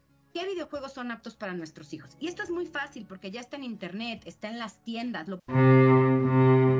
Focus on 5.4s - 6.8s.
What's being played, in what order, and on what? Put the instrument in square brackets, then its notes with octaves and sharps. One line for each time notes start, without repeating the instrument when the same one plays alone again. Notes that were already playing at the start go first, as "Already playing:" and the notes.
[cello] C3
C3